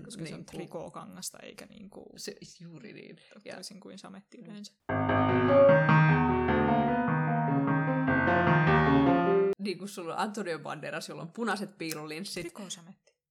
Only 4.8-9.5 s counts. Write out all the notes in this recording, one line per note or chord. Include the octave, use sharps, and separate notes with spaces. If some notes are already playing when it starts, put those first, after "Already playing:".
G#1
G#1
B2
C#4
D#3
D#3
E2
B2
D2
A#3
B3
D#3
A#3
C#3
D#3
C4
F#1
F3
D#3
D#2
C#3
F3
G3